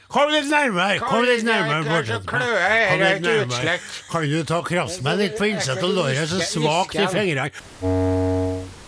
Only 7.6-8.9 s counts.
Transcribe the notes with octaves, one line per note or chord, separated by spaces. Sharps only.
F#2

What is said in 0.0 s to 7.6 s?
Kom litt nærmere. Kom litt nærmere. Kom litt fortsett. Kom litt er nærmere. Kan du ta krasse meg litt på innsett av låret, så svakt i fingrene.